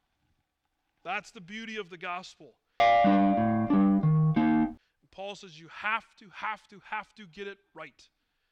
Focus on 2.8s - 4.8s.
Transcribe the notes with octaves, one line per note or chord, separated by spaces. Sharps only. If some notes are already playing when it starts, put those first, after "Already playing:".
Already playing: D5 F5
G3 D4
A2
G3 D4
D#3
A#3 D#4